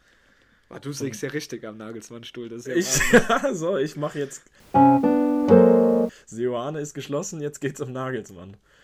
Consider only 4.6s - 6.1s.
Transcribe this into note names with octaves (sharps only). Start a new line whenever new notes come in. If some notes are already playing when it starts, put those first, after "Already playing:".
C3 C#4 G#5
B3 D4
F#3 G#3 A#3 A4 C5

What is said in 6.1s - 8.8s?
Seoane ist geschlossen, jetzt geht's um Nagelsmann.